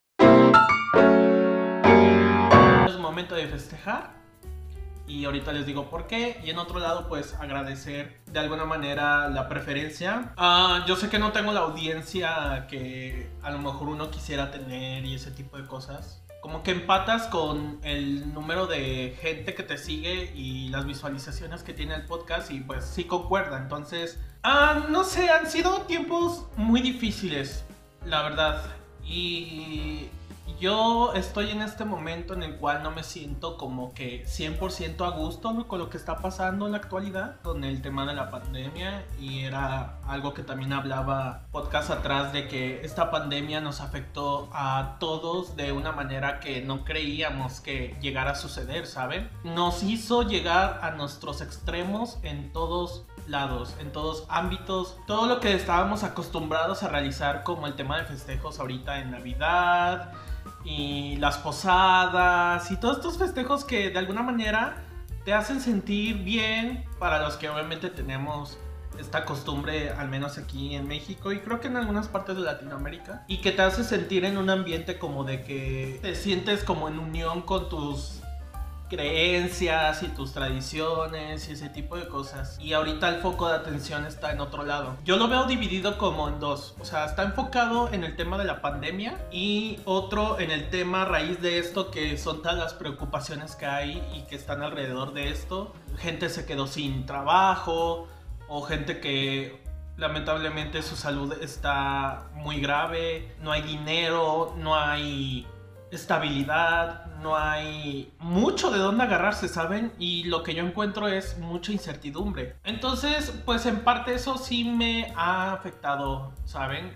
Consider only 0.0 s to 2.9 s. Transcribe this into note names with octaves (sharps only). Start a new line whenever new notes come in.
C3 G3 A#3 C4 E4 G4
A5 E6 F6
D6 C#7
F#3 A3 C#4
F#2 G3 A#3 C#7
E1 C#2 F#3 B3 D5 C#6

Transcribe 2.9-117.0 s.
es momento de festejar. Y ahorita les digo por qué. Y en otro lado, pues agradecer de alguna manera la preferencia. Uh, yo sé que no tengo la audiencia que a lo mejor uno quisiera tener y ese tipo de cosas como que empatas con el número de gente que te sigue y las visualizaciones que tiene el podcast y pues sí concuerda. Entonces, ah, no sé, han sido tiempos muy difíciles, la verdad. Y yo estoy en este momento en el cual no me siento como que 100% a gusto con lo que está pasando en la actualidad, con el tema de la pandemia. Y era algo que también hablaba podcast atrás de que esta pandemia nos afectó a todos de una manera que no creíamos que llegara a suceder, ¿saben? Nos hizo llegar a nuestros extremos en todos lados, en todos ámbitos, todo lo que estábamos acostumbrados a realizar como el tema de festejos ahorita en Navidad, y las posadas y todos estos festejos que de alguna manera te hacen sentir bien para los que obviamente tenemos esta costumbre, al menos aquí en México y creo que en algunas partes de Latinoamérica, y que te hace sentir en un ambiente como de que te sientes como en unión con tus creencias y tus tradiciones y ese tipo de cosas. Y ahorita el foco de atención está en otro lado. Yo lo veo dividido como en dos. O sea, está enfocado en el tema de la pandemia y otro en el tema raíz de esto que son todas las preocupaciones que hay y que están alrededor de esto. Gente se quedó sin trabajo o gente que lamentablemente su salud está muy grave, no hay dinero, no hay estabilidad, no hay mucho de dónde agarrarse, ¿saben? Y lo que yo encuentro es mucha incertidumbre. Entonces, pues en parte eso sí me ha afectado, ¿saben?